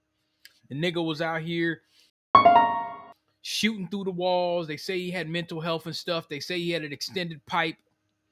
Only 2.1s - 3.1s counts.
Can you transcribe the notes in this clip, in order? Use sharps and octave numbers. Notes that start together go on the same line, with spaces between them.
C#6
F5
A#5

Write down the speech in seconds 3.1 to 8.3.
shooting through the walls. They say he had mental health and stuff. They say he had an extended pipe,